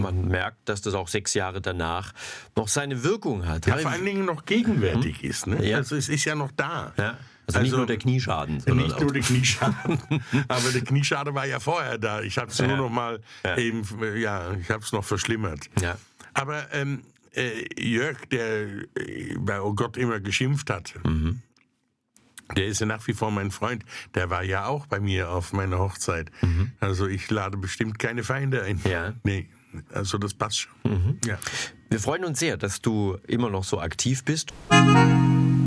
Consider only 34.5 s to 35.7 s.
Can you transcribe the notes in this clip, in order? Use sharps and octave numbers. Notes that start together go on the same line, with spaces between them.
C3 F3 C4 D#4 F4 G#4
G#4
F#4 A#4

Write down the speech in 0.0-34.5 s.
Man merkt, dass das auch sechs Jahre danach noch seine Wirkung hat. Ja, vor allen Dingen noch gegenwärtig mhm. ist. Ne? Ja. Also es ist ja noch da. Ja. Also, also, nicht nur der Knieschaden. Nicht nur der Knieschaden. aber der Knieschaden war ja vorher da. Ich habe es ja. nur noch mal ja. eben, ja, ich habe es noch verschlimmert. Ja. Aber ähm, äh, Jörg, der äh, bei Oh Gott immer geschimpft hat, mhm. der ist ja nach wie vor mein Freund. Der war ja auch bei mir auf meiner Hochzeit. Mhm. Also ich lade bestimmt keine Feinde ein. Ja. Nee. Also das passt schon. Mhm. Ja. Wir freuen uns sehr, dass du immer noch so aktiv bist.